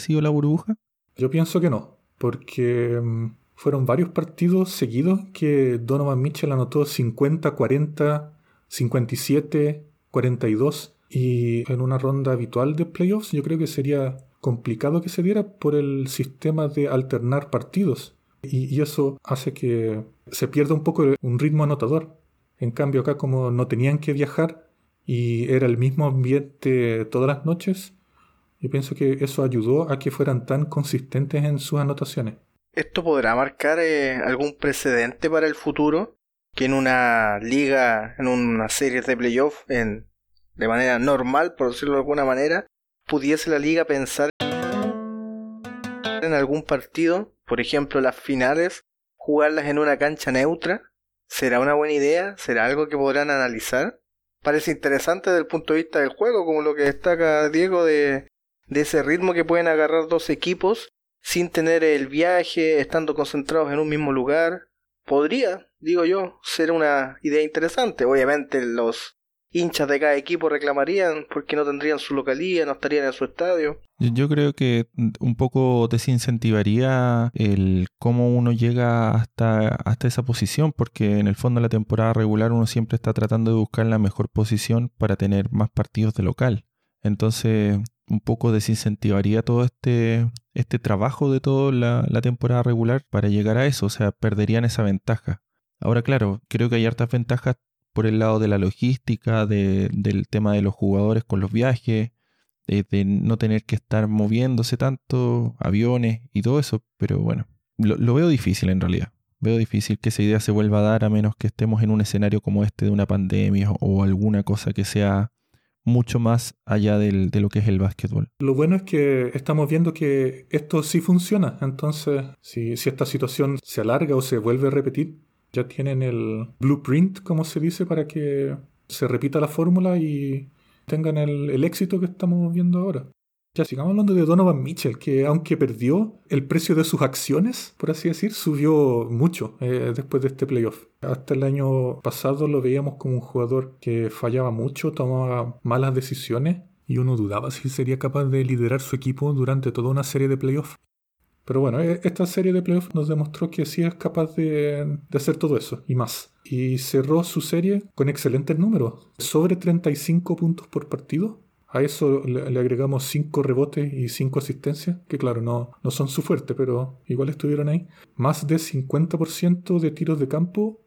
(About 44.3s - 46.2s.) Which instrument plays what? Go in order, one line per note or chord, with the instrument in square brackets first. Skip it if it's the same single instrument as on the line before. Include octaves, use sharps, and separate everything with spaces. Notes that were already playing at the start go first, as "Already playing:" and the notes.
[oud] D3 [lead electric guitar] B3
[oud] E3
F3
G#3
A3
B3
B3
[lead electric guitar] A3 [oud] C4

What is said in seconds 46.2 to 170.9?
en algún partido, por ejemplo las finales, jugarlas en una cancha neutra? ¿Será una buena idea? ¿Será algo que podrán analizar? Parece interesante desde el punto de vista del juego, como lo que destaca Diego de, de ese ritmo que pueden agarrar dos equipos sin tener el viaje, estando concentrados en un mismo lugar. Podría, digo yo, ser una idea interesante. Obviamente los hinchas de cada equipo reclamarían porque no tendrían su localía, no estarían en su estadio. Yo creo que un poco desincentivaría el cómo uno llega hasta, hasta esa posición, porque en el fondo de la temporada regular uno siempre está tratando de buscar la mejor posición para tener más partidos de local. Entonces, un poco desincentivaría todo este, este trabajo de toda la, temporada regular para llegar a eso, o sea, perderían esa ventaja. Ahora, claro, creo que hay hartas ventajas por el lado de la logística, del tema de los jugadores con los viajes, de, no tener que estar moviéndose tanto, aviones y todo eso, pero bueno, lo, veo difícil en realidad. Veo difícil que esa idea se vuelva a dar a menos que estemos en un escenario como este de una pandemia o alguna cosa que sea mucho más allá del, de lo que es el básquetbol. Lo bueno es que estamos viendo que esto sí funciona. Entonces, si esta situación se alarga o se vuelve a repetir, ya tienen el blueprint, como se dice, para que se repita la fórmula y tengan el, éxito que estamos viendo ahora. Ya sigamos hablando de Donovan Mitchell, que aunque perdió, el precio de sus acciones, por así decir, subió mucho eh, después de este playoff. Hasta el año pasado lo veíamos como un jugador que fallaba mucho, tomaba malas decisiones y uno dudaba si sería capaz de liderar su equipo durante toda una serie de playoffs. Pero bueno, e, esta serie de playoffs nos demostró que sí es capaz de, hacer todo eso y más. Y cerró su serie con excelentes números, sobre 35 puntos por partido, a eso le, agregamos 5 rebotes y 5 asistencias, que claro, no, no son su fuerte, pero igual estuvieron ahí. Más de 50% de tiros de campo,